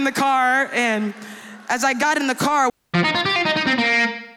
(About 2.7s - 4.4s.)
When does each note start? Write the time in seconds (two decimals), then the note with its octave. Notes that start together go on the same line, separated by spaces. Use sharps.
2.94 F3
3.04 D#4
3.15 F4
3.25 G4
3.36 F4
3.46 D#4
3.57 D#4
3.67 C4
3.78 A#3